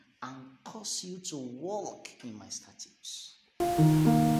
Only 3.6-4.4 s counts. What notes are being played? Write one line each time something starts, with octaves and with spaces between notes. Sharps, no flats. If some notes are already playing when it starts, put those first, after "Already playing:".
Already playing: F4
D#3
A#3